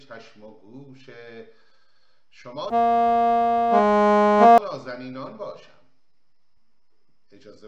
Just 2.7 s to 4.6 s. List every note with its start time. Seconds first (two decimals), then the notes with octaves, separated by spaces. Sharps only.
2.71 A#3
3.72 G#3
4.40 A#3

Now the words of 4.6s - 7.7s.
نازنینان باشم. اجازه